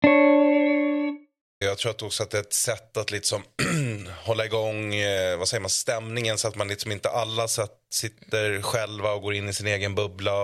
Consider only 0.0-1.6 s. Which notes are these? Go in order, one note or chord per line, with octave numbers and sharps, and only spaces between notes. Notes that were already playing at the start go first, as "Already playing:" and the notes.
D4 C#5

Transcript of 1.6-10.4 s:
Jag tror att också att det är ett sätt att liksom hålla igång eh, vad säger man, stämningen så att man liksom inte alla satt, sitter själva och går in i sin egen bubbla.